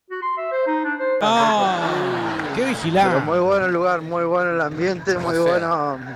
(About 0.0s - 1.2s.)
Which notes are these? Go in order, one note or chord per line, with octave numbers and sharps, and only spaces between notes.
F#4
C6
E5
C5
D#4
D4
C5